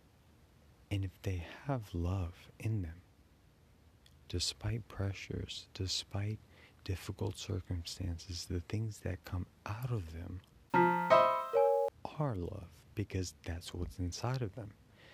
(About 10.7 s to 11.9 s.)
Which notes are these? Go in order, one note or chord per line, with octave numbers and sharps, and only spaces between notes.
F3 A#5 F6 B6
C5 D#5 E5 B5 C#7
A#4 C#5 G#5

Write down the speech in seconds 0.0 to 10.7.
And if they have love in them, despite pressures, despite difficult circumstances, the things that come out of them